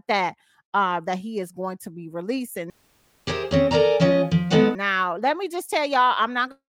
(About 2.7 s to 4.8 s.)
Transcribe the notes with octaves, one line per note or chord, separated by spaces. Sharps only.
G4 G#4 A#4 C5 E5
C4 C#4 G#4
A4 A#4 C#5 D5 G#5 A#5
F3 G#3 C#4 F4 D#5
F3
G#3 B3 D#4 A4 B4 F#5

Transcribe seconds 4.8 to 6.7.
Now let me just tell y'all i'm not